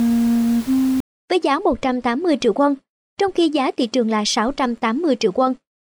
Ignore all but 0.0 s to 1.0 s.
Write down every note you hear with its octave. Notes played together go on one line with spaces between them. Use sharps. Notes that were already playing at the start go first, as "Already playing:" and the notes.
Already playing: A#3
C4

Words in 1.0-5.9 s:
với giá 180 triệu won, trong khi giá thị trường là 680 triệu won.